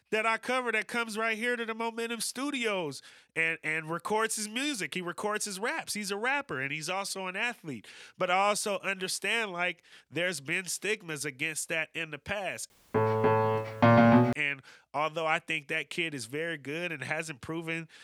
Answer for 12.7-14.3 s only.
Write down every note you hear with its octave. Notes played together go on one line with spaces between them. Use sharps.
A2
A2
A#2
A#2
B2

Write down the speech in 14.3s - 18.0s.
And although I think that kid is very good and hasn't proven